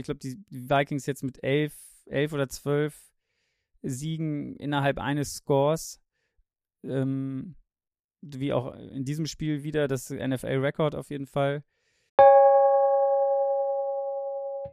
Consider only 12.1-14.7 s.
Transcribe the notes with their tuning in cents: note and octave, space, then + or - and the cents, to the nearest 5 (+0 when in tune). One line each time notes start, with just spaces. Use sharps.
C#5 -5 G#5 -40